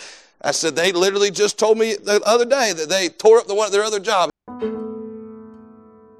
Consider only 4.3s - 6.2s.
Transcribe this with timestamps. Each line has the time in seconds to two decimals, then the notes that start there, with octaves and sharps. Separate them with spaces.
4.48 B3
4.62 A3
4.75 B3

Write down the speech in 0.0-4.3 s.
I said, they literally just told me the other day that they tore up the one, their other job.